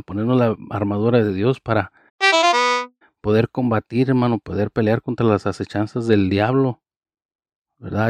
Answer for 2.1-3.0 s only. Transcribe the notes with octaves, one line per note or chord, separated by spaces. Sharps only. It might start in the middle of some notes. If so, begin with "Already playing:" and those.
G4
E4
F4
B3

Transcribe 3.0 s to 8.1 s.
poder combatir, hermano, poder pelear contra las acechanzas del diablo, ¿verdad?